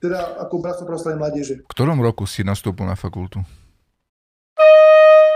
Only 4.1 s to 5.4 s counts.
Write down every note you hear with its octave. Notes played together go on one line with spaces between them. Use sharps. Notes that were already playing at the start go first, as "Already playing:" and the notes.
D#5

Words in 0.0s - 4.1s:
Teda ako Bratstvo pravoslavnej mládeže. V ktorom roku si nastúpil na fakultu?